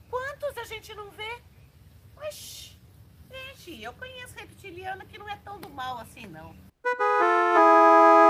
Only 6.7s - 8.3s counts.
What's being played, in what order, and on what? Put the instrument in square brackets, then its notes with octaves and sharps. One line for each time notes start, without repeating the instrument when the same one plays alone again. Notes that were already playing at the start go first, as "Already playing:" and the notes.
[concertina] B4
G#4 B4
F4 A4
E4 G#4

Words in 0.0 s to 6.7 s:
Quantos a gente não vê? Mas Gente, eu conheço reptiliano que não é tão do mal assim, não.